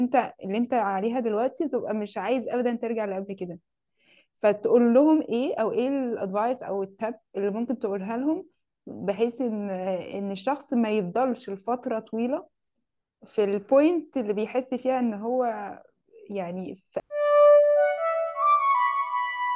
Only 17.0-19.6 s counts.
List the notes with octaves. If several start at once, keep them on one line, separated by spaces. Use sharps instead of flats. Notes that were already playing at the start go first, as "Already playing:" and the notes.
D5
F#5
E5
C#6
D6
C#6
B5
C#6
B5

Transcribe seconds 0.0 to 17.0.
أنت اللي أنت عليها دلوقتي بتبقى مش عايز ابدا ترجع لقبل كده. فتقول لهم إيه أو إيه الادفايس أو التاب اللي ممكن تقولها لهم بحيث إن إن الشخص ما يفضلش لفترة طويلة في ال point اللي بيحس فيها إن هو يعني في